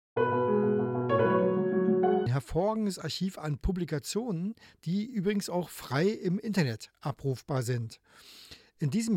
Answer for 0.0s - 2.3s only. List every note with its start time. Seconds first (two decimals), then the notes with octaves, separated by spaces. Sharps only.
0.16 B2 B4
0.32 B2
0.47 G#3
0.63 B2
0.79 B2
0.95 B2
1.09 A2 C#5
1.19 B4
1.25 F#3 C#5
1.42 F#3
1.56 F#3
1.72 F#3
1.88 F#3
2.03 G#3 F#5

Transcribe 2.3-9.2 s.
hervorragendes Archiv an Publikationen, die übrigens auch frei im Internet abrufbar sind. In diesem